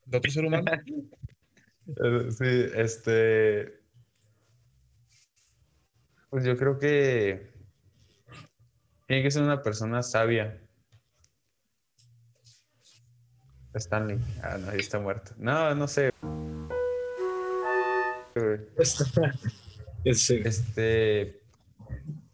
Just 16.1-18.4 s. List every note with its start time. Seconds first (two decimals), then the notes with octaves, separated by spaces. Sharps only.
16.23 D#2
16.70 B4
17.18 F#4
17.63 D#5 A5